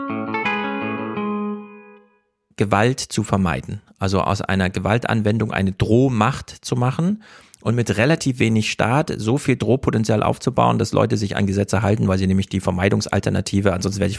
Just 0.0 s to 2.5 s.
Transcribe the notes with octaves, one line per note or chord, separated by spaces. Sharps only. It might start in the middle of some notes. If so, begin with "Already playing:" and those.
Already playing: C#4
A2
A2
A4
G#3 G#4 B4
C#4
A2
A2
G#3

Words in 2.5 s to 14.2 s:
Gewalt zu vermeiden. Also aus einer Gewaltanwendung eine Drohmacht zu machen und mit relativ wenig Staat so viel Drohpotenzial aufzubauen, dass Leute sich an Gesetze halten, weil sie nämlich die Vermeidungsalternative, ansonsten werde ich